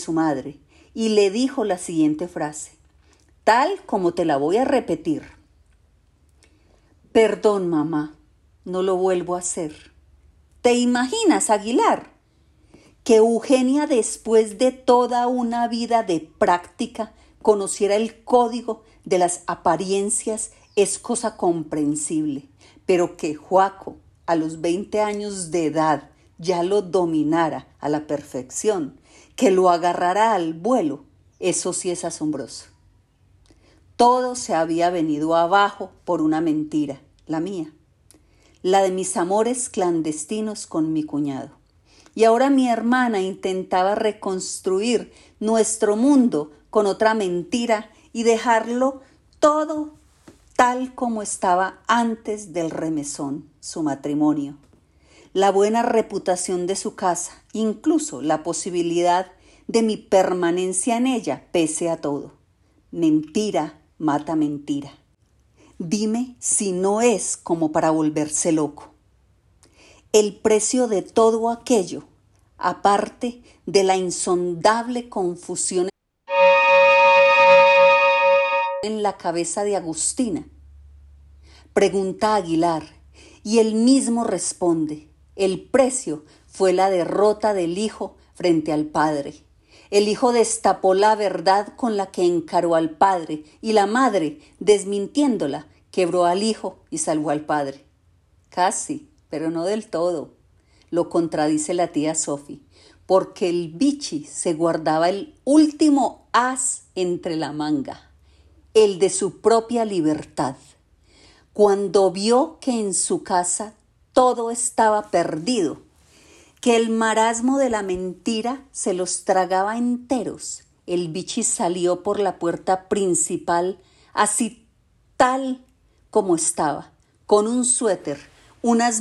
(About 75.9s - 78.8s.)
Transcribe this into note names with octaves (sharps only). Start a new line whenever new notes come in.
C#5 A#5 D#6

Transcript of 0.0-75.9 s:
su madre y le dijo la siguiente frase. tal como te la voy a repetir. Perdón, mamá, no lo vuelvo a hacer. ¿Te imaginas, Aguilar? Que Eugenia, después de toda una vida de práctica, conociera el código de las apariencias es cosa comprensible, pero que Juaco, a los 20 años de edad, ya lo dominara a la perfección, que lo agarrara al vuelo, eso sí es asombroso. Todo se había venido abajo por una mentira, la mía, la de mis amores clandestinos con mi cuñado. Y ahora mi hermana intentaba reconstruir nuestro mundo con otra mentira y dejarlo todo tal como estaba antes del remesón, su matrimonio. La buena reputación de su casa, incluso la posibilidad de mi permanencia en ella, pese a todo. Mentira mata mentira. Dime si no es como para volverse loco. El precio de todo aquello, aparte de la insondable confusión